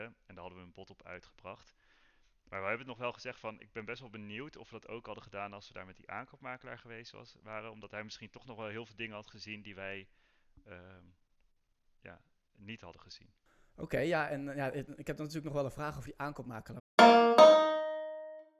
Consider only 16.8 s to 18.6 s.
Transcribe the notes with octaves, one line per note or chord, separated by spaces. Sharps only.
A#3
D#4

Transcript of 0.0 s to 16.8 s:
En daar hadden we een bod op uitgebracht. Maar we hebben het nog wel gezegd van, ik ben best wel benieuwd of we dat ook hadden gedaan als we daar met die aankoopmakelaar geweest was, waren. Omdat hij misschien toch nog wel heel veel dingen had gezien die wij ehm, ja, niet hadden gezien. Oké, ja, en eh, ja, ik heb dan natuurlijk nog wel een vraag over die aankoopmakelaar.